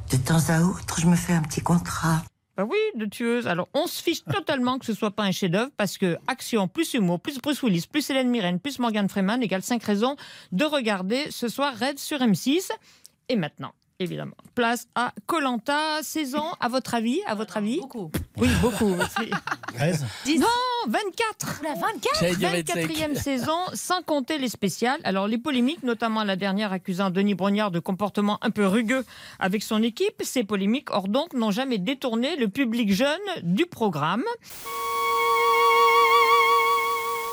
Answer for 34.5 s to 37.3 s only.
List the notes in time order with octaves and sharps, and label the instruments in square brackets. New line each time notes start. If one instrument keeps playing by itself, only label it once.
[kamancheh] A#4 C#6